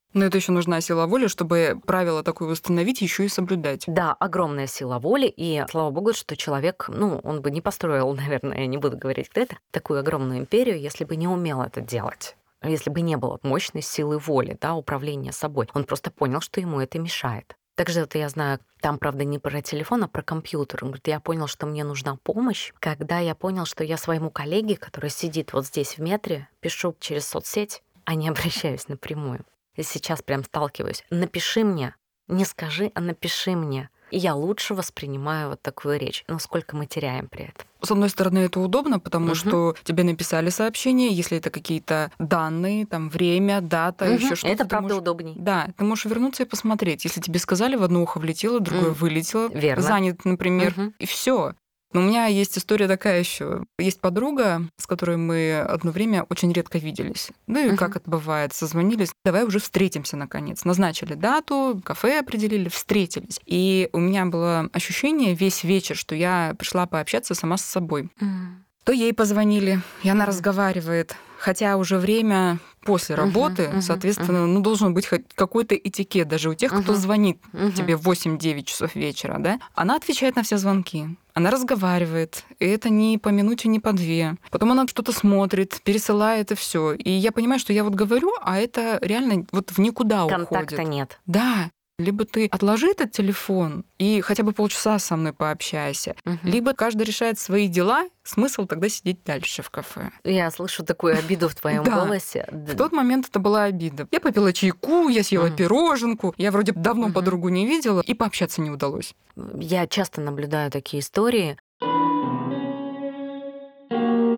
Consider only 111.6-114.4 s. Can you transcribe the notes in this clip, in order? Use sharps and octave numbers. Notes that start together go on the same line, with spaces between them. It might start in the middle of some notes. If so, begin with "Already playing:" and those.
E3 D4 B4
E2 C3
C#4
A#3 F#4 G4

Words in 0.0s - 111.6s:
Но это еще нужна сила воли, чтобы правило такое установить, еще и соблюдать. Да, огромная сила воли, и слава богу, что человек, ну, он бы не построил, наверное, я не буду говорить, кто это, такую огромную империю, если бы не умел это делать если бы не было мощной силы воли, да, управления собой. Он просто понял, что ему это мешает. Также это я знаю, там, правда, не про телефон, а про компьютер. Он говорит, я понял, что мне нужна помощь, когда я понял, что я своему коллеге, который сидит вот здесь в метре, пишу через соцсеть, а не обращаюсь напрямую сейчас прям сталкиваюсь. Напиши мне, не скажи, а напиши мне. И я лучше воспринимаю вот такую речь. Но сколько мы теряем при этом? С одной стороны, это удобно, потому Мгм. что тебе написали сообщение, если это какие-то данные, там время, дата, Мгм. еще что-то. Это правда можешь- удобней. Да, ты можешь вернуться и посмотреть. Если тебе сказали, в одно ухо влетело, другое М. вылетело, Верно. занят, например, Мгм. и все. Но у меня есть история такая еще. Есть подруга, с которой мы одно время очень редко виделись. Ну и Мгм. как это бывает, созвонились, давай уже встретимся наконец. Назначили дату, кафе определили, встретились. И у меня было ощущение весь вечер, что я пришла пообщаться сама с собой. М. То ей позвонили, и она разговаривает. Хотя уже время после работы, мгм, соответственно, ну, должен быть хоть какой-то этикет даже у тех, кто Мгм. звонит Мгм. тебе в 8-9 часов вечера, да? Она отвечает на все звонки. Она разговаривает, и это не по минуте, не по две. Потом она что-то смотрит, пересылает и все. И я понимаю, что я вот говорю, а это реально вот в никуда Контакта уходит. нет. Да. Либо ты отложи этот телефон и хотя бы полчаса со мной пообщайся, Мгм. либо каждый решает свои дела, смысл тогда сидеть дальше в кафе. Я слышу такую обиду в твоем голосе. В тот момент это была обида. Я попила чайку, я съела пироженку, я вроде давно подругу не видела, и пообщаться не удалось. Я часто наблюдаю такие истории.